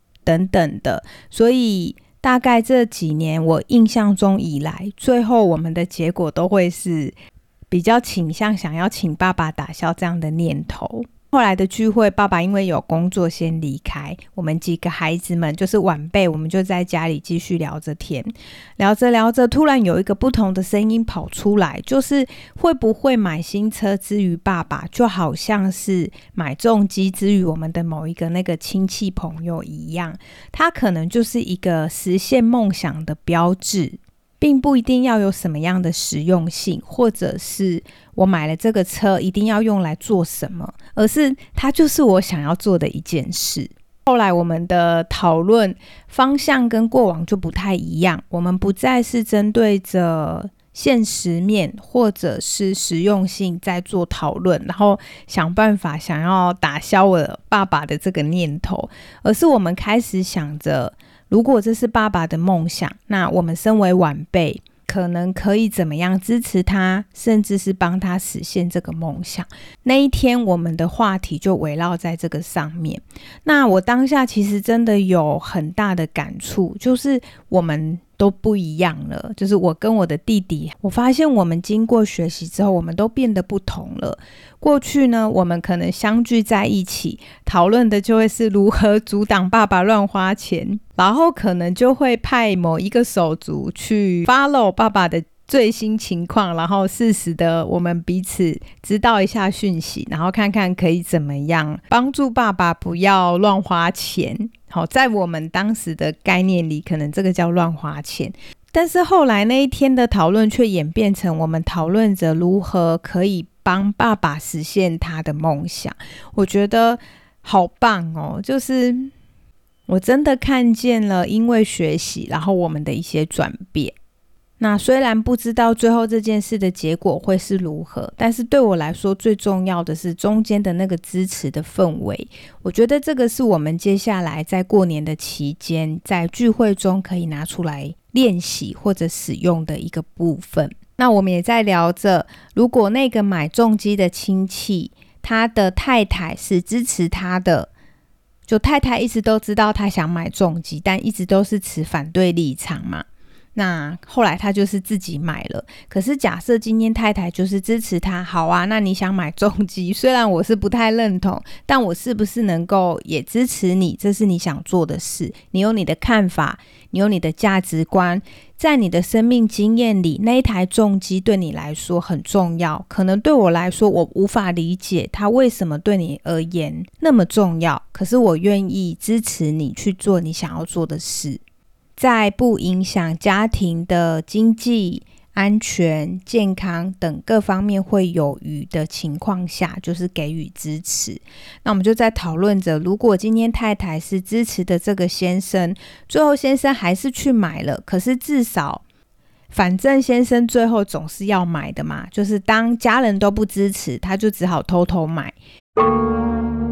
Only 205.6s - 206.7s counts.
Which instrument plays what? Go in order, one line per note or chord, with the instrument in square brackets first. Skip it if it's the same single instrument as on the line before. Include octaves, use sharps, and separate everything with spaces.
[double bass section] D2 A#3 [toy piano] A4 G5 C#6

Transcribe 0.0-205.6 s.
等等的？所以，大概这几年我印象中以来，最后我们的结果都会是比较倾向想要请爸爸打消这样的念头。后来的聚会，爸爸因为有工作先离开，我们几个孩子们就是晚辈，我们就在家里继续聊着天，聊着聊着，突然有一个不同的声音跑出来，就是会不会买新车之于爸爸，就好像是买重机之于我们的某一个那个亲戚朋友一样，他可能就是一个实现梦想的标志。并不一定要有什么样的实用性，或者是我买了这个车一定要用来做什么，而是它就是我想要做的一件事。后来我们的讨论方向跟过往就不太一样，我们不再是针对着现实面或者是实用性在做讨论，然后想办法想要打消我爸爸的这个念头，而是我们开始想着。如果这是爸爸的梦想，那我们身为晚辈，可能可以怎么样支持他，甚至是帮他实现这个梦想？那一天，我们的话题就围绕在这个上面。那我当下其实真的有很大的感触，就是我们。都不一样了，就是我跟我的弟弟，我发现我们经过学习之后，我们都变得不同了。过去呢，我们可能相聚在一起讨论的就会是如何阻挡爸爸乱花钱，然后可能就会派某一个手足去 follow 爸爸的最新情况，然后适时的我们彼此知道一下讯息，然后看看可以怎么样帮助爸爸不要乱花钱。好，在我们当时的概念里，可能这个叫乱花钱。但是后来那一天的讨论却演变成我们讨论着如何可以帮爸爸实现他的梦想。我觉得好棒哦！就是我真的看见了，因为学习，然后我们的一些转变。那虽然不知道最后这件事的结果会是如何，但是对我来说最重要的是中间的那个支持的氛围。我觉得这个是我们接下来在过年的期间，在聚会中可以拿出来练习或者使用的一个部分。那我们也在聊着，如果那个买重机的亲戚，他的太太是支持他的，就太太一直都知道他想买重机，但一直都是持反对立场嘛。那后来他就是自己买了。可是假设今天太太就是支持他，好啊，那你想买重机，虽然我是不太认同，但我是不是能够也支持你？这是你想做的事，你有你的看法，你有你的价值观，在你的生命经验里，那一台重机对你来说很重要。可能对我来说，我无法理解它为什么对你而言那么重要。可是我愿意支持你去做你想要做的事。在不影响家庭的经济、安全、健康等各方面会有余的情况下，就是给予支持。那我们就在讨论着，如果今天太太是支持的这个先生，最后先生还是去买了，可是至少，反正先生最后总是要买的嘛。就是当家人都不支持，他就只好偷偷买；